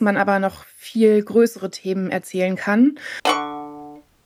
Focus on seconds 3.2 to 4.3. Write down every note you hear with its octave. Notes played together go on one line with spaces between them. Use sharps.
D3 F#5 C#6